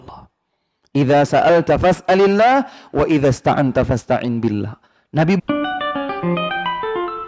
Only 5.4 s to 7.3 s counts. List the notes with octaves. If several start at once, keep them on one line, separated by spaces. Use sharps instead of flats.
D4
F#5
D5
C#4
G4
F3
D#5
G5
B5
A4
F4
E6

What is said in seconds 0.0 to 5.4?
Allah. Idza sa'alta fas'alillah wa idza sta'anta fasta'in billah. Nabi